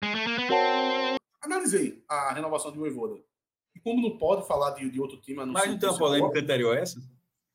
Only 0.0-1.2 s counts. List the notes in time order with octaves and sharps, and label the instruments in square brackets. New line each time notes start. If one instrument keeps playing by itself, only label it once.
[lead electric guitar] G#3
A3
A#3
B3
[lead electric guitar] C4 [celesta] F#4 A#4 C#5 F#5 A5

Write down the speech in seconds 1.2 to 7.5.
analisei a renovação de Voivoda. E como não pode falar de, de outro time, não Mas não tem uma polêmica anterior a essa?